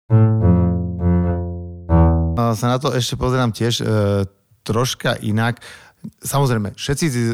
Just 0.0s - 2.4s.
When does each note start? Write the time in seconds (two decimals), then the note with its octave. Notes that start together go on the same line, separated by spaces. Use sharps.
0.10 A2
0.41 F2
1.00 F2
1.90 E2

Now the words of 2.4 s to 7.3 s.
sa na to ešte pozerám tiež uh, troška inak. Samozrejme, všetci